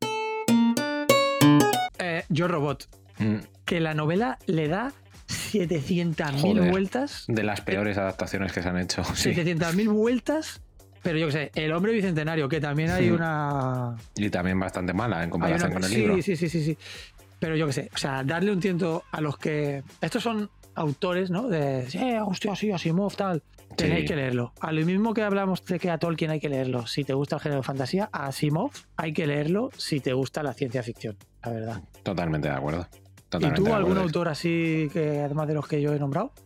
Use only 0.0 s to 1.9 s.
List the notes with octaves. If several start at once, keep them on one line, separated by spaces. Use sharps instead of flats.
A4
A#3
D4
C#5
D3
G#4
F#5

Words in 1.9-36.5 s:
Eh, Yo Robot, mm. que la novela le da 700.000 Joder. vueltas. De las peores adaptaciones que se han hecho. Sí. 700.000 vueltas. Pero yo qué sé, El hombre bicentenario, que también hay Sí. una. Y también bastante mala en comparación una- con el sí, libro. sí, sí, sí, sí. Pero yo qué sé, o sea, darle un tiento a los que. Estos son autores, ¿no? De. Sí, hostia, sí, Asimov, tal. Tenéis Sí. que leerlo. A lo mismo que hablamos de que a Tolkien hay que leerlo si te gusta el género de fantasía, a Asimov hay que leerlo si te gusta la ciencia ficción, la verdad. Totalmente de acuerdo. ¿Y tú algún autor así que, además de los que yo he nombrado?